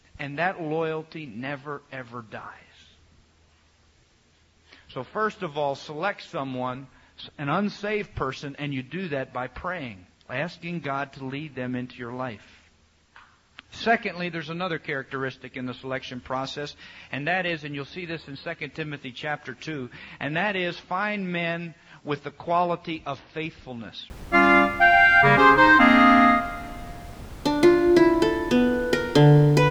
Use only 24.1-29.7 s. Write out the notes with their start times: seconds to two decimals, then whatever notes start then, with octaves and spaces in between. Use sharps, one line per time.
24.32 G3 C#4 F4 D5 F5
24.80 F5 G5
25.23 C#3 G3 A#3
25.37 C#4 G4 G#4 C5
25.57 D#4 C5
25.79 A#3 C4 D4 G#4 D#5 F5
27.45 D4
27.63 F4
27.96 E4
28.22 A4
28.51 B3
28.93 A#4
29.15 D3
29.57 B4